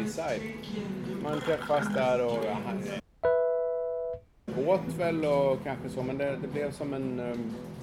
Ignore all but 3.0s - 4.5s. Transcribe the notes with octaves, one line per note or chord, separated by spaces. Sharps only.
B4 E5